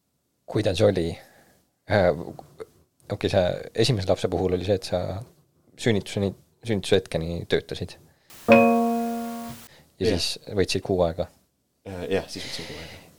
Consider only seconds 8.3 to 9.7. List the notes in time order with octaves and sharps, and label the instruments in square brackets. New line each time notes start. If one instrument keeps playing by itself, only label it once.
[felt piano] A#3 C#5 D#7